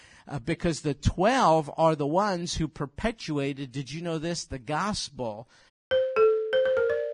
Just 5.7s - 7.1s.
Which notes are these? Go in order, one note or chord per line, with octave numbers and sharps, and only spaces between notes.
C5
A4
C5
C5
A#4
D5